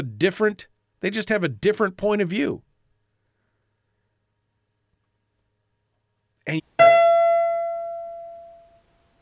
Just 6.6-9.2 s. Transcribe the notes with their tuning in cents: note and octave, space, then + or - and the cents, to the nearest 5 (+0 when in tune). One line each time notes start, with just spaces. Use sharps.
E5 +45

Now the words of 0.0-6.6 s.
a different they just have a different point of view. And